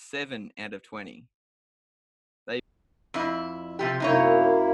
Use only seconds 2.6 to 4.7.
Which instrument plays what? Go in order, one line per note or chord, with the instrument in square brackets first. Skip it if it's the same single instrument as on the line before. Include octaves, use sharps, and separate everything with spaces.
[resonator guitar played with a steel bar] F2 E4
C3 F3 G4
[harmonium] F#2 A#3 E4 [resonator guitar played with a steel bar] C3 D#4 C#5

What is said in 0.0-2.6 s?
seven out of 20. They